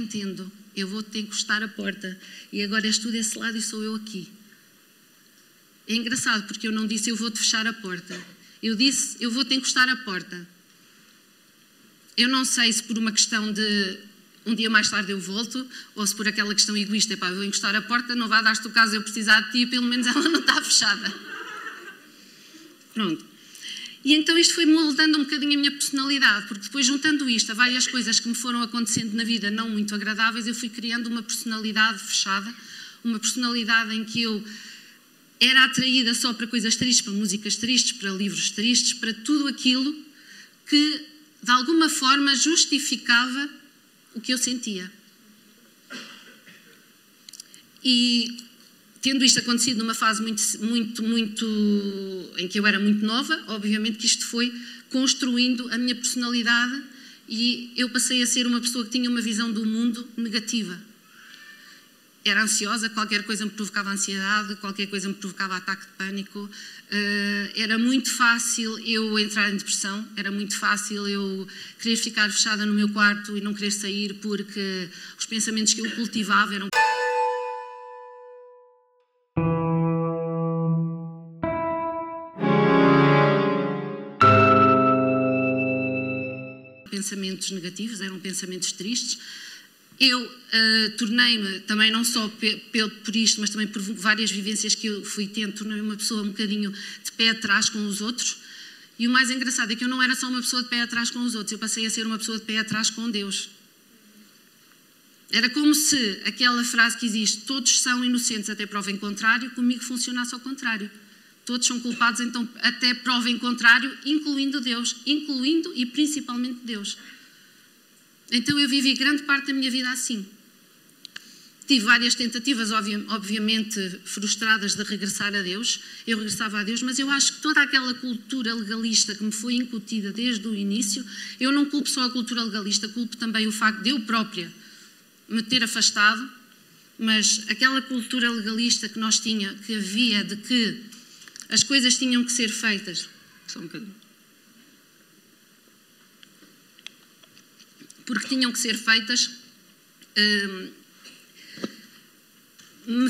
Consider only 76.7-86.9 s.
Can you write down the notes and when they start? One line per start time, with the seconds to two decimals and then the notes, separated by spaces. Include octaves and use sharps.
76.73 B4 A5
79.37 E3
81.44 E4
82.38 D3 F3 G3 G#3 C#4
84.21 G#2 C3 E6